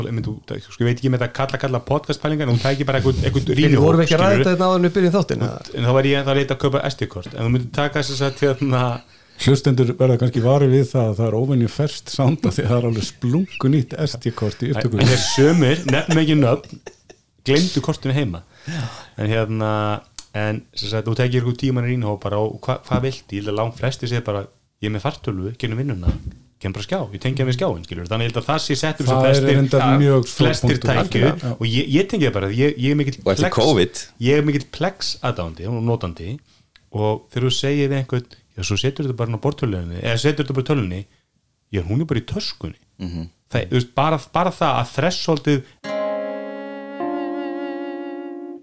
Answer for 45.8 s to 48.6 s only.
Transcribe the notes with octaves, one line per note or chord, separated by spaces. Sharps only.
G#3 C4 C#4
D4 F4